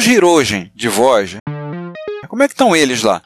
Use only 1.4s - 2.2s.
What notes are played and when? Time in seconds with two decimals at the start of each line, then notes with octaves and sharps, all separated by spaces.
1.47 D3
1.73 F3
1.95 D#5
2.08 G#4